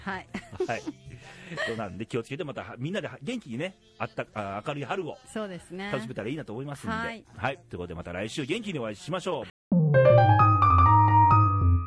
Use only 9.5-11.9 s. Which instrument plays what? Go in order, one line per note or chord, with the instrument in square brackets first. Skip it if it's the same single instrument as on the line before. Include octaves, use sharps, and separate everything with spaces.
[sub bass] F3
D#3
D3
[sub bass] C3 [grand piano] C5
[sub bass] A#2 [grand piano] D5
[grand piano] G5
[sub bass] G#2 [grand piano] G#5
[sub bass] G#2 [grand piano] D#6
[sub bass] G2
[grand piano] D6
[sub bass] F2 [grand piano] D#6
[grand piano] D6
[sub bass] G#2 [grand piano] A#5
[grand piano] A#5
[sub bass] G2
[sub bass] G#2 [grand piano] D#6
[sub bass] G2
F2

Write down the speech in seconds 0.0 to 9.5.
はい。はい。そうなんで気をつけてまたみんなで元気にね、あったあ明るい春を。そうですね。楽しめたらいいなと思いますんで。はい。はい。ということでまた来週元気にお会いしましょう。